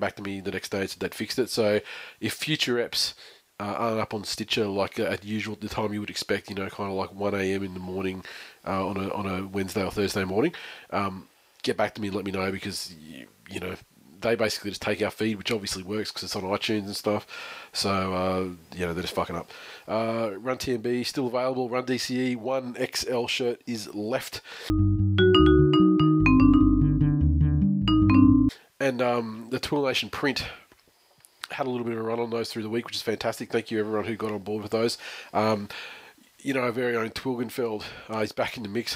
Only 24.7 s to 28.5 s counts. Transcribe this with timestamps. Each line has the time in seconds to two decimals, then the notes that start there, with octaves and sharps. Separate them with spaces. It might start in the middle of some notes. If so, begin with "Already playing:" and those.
Already playing: G1 D#4
24.79 G2
24.99 G2
25.18 F#3 F#4
25.35 D2 D#4
25.46 F#4
25.59 D3
25.73 D#4
25.79 F#3
25.99 D#3 D#4
26.20 G1
26.26 C4
26.40 G1 D4
26.54 D#4
26.60 G1
26.81 D3
27.01 D3
27.21 D#2
27.41 D3
27.61 G3
27.81 A1
27.88 D#4
28.02 G2
28.10 C4
28.14 D4
28.22 A1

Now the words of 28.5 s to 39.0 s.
And um, the Tool Nation print had a little bit of a run on those through the week, which is fantastic. Thank you, everyone who got on board with those. Um, you know, our very own Twilgenfeld, uh, he's back in the mix.